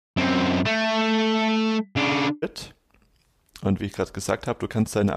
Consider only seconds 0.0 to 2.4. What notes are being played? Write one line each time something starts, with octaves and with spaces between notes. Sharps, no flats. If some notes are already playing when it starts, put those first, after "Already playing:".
F#2 C4
A3
C#3 D4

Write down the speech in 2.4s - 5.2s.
it. Und wie ich gerade gesagt habe, du kannst deine